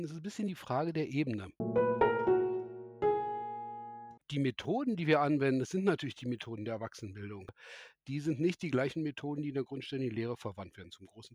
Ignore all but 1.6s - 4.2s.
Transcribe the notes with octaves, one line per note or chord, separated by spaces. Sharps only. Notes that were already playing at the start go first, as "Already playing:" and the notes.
Already playing: A#2 F#3 A3
B4
A#4
F#4
G#4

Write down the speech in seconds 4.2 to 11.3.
Die Methoden, die wir anwenden, das sind natürlich die Methoden der Erwachsenenbildung. Die sind nicht die gleichen Methoden, die in der grundständigen Lehre verwandt werden, zum großen